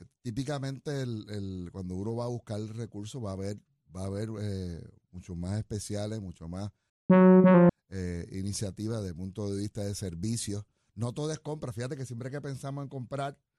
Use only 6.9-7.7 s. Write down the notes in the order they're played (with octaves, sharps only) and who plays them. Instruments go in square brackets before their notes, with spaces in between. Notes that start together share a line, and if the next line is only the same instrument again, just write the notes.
[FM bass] F#3
F#3
F3